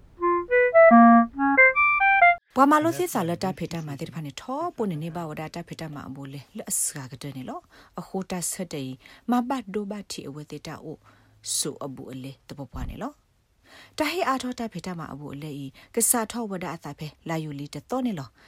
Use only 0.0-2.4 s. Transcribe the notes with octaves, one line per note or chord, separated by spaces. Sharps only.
F4
B4
E5
A#3
C#4
C5
D6
G5
F5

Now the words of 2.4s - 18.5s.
ဘွာမလို့စစ်စာလတာဖိတမတိပါနေထောပိုနေနေပါဝဒတာဖိတမအမိုးလေလက်စကကတဲ့နေလောအခိုတာဆက်တဲ့မဘတ်ဒိုဘတ်တီအဝဲတေတာအိုဆူအဘူအလေတပပွားနေလောတဟိအားထောတာဖေတာမှာအဘူးအလေဤကစားထောဝဒအသဖဲလာယူလီတတော်နေလော